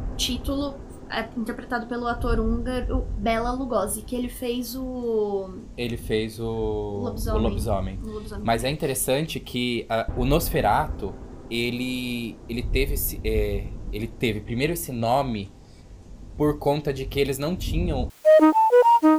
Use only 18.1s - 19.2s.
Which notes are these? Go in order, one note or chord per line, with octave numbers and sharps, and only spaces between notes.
D#5
D#4
A5
B4
A#5
D#4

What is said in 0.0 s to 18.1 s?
título é, interpretado pelo ator húngaro Bela Lugosi, que ele fez o. Ele fez o. Lobisomem. O lobisomem. O lobisomem. Mas é interessante que uh, o Nosferato ele, ele teve esse, é, ele teve primeiro esse nome por conta de que eles não tinham